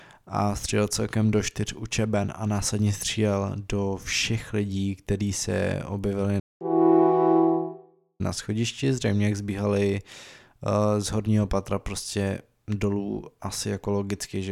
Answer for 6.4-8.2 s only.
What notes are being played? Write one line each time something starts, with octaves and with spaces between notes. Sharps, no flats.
E3 E4 F#4 G4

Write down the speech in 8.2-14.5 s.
na schodišti, zřejmě jak zbíhali uh, z horního patra prostě dolů asi jako logicky, že